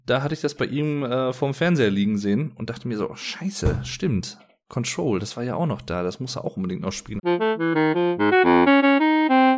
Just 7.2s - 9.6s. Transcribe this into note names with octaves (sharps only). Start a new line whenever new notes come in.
F3
A3
E3
D#3
F3
G#2
F#4
F2
C#4
C#4
D#4
C4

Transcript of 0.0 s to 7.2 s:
da hatte ich das bei ihm äh, vorm Fernseher liegen sehen und dachte mir so, oh, scheiße, stimmt. Control, das war ja auch noch da, das muss er auch unbedingt noch spielen.